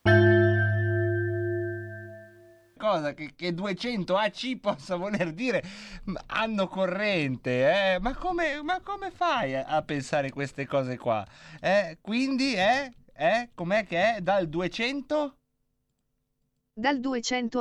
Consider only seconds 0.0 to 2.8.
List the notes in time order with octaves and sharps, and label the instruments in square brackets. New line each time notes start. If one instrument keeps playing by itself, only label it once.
[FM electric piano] G#2 F4 E5 G6 A6